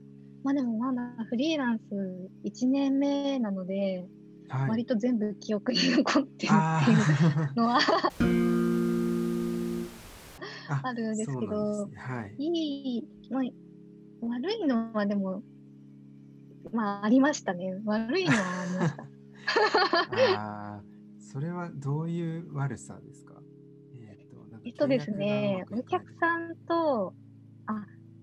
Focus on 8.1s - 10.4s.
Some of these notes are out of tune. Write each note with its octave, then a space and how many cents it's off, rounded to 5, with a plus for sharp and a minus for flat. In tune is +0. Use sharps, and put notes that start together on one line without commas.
F3 +0 A#3 +0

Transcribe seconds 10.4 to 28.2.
あ あるんですけどねはい。いい、まあ、悪いのはでも、まあありましたね。悪いのはありました。ああ、それはどういう悪さですか？えっ、と、なんかえっとですね、お客さんと、あ、